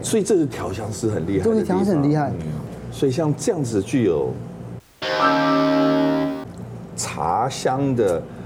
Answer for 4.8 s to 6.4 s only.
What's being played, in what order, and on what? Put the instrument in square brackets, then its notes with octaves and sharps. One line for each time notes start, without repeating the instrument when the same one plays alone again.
[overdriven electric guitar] D#2 [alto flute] C5
[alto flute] C#4 [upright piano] D6 E6 G6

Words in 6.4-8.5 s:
茶香的，